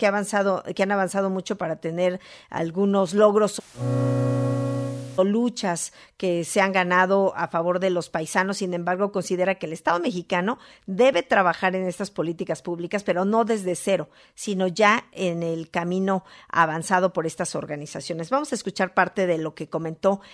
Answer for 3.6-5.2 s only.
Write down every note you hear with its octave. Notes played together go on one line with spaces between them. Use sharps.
B2 C#4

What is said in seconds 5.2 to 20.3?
o luchas que se han ganado a favor de los paisanos. Sin embargo, considera que el Estado mexicano debe trabajar en estas políticas públicas, pero no desde cero, sino ya en el camino avanzado por estas organizaciones. Vamos a escuchar parte de lo que comentó